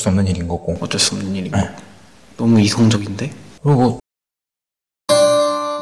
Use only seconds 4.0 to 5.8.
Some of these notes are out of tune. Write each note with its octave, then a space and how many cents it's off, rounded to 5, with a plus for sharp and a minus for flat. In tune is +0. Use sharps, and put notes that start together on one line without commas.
D4 +0 G5 +0 C6 +0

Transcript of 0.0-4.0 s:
수 없는 일인 거고. 어쩔 수 없는 일인 거. 너무 이성적인데? 그리고